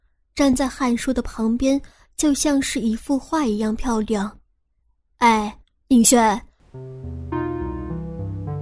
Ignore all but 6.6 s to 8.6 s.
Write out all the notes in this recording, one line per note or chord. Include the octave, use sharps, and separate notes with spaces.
C3
E2
B2 D#4 F4
C2
E3
G2
D3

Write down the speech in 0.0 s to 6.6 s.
站在汉书的旁边，就像是一幅画一样漂亮。哎，尹轩。